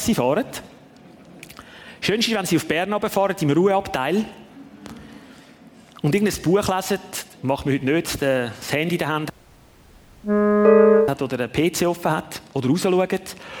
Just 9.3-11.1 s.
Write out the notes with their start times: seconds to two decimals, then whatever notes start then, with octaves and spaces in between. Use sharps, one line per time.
10.27 G#3
10.65 A4 D5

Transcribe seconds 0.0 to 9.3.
sie fahren. Schön ist, wenn sie auf Bern runterfahren, im Ruheabteil. Und irgendein Buch lesen, macht man heute nicht, das Handy in der Hand